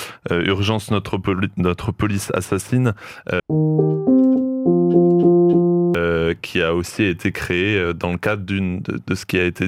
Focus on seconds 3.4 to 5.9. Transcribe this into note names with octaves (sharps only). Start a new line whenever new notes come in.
D#3
G4
C4
C4
F3
F3
F3
F3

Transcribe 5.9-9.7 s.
qui a aussi été créé dans le cadre d'une de, de ce qui a été